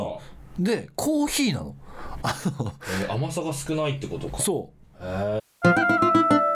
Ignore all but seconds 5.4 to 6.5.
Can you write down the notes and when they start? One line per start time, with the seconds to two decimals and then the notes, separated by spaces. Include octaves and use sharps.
5.63 F3 F5
5.76 E4 G5
5.81 F5
5.89 E4
5.98 F4 E5
6.15 E4
6.30 D4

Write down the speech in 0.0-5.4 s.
か、うん。でコーヒーなの。甘さが少ないってことか。そう。